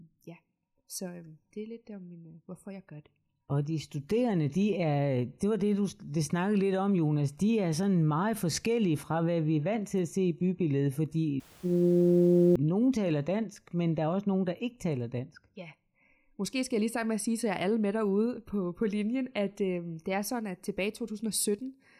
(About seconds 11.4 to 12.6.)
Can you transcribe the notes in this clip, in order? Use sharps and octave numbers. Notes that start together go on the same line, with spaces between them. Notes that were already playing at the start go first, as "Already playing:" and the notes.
F3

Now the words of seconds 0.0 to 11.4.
ja, så øh, det er lidt om, min, øh, hvorfor jeg gør det. Og de studerende, de er, det var det, du det snakkede lidt om, Jonas, de er sådan meget forskellige fra, hvad vi er vant til at se i bybilledet, fordi